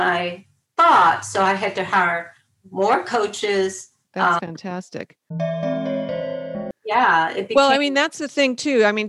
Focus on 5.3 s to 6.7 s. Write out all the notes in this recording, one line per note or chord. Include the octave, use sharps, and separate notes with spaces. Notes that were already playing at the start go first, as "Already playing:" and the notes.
Already playing: E3
D5 E5
G#3 C4 D5 E5
C#5 D#5
E3 C5 D5
G#3